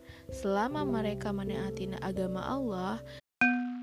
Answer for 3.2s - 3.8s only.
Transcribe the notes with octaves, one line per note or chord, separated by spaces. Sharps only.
B3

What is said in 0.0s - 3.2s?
Selama mereka menaati agama Allah,